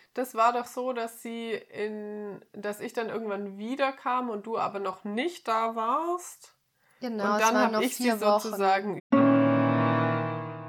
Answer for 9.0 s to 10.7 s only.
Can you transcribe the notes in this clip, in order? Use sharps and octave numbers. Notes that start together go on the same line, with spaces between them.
A#2 D#3 E3 C#4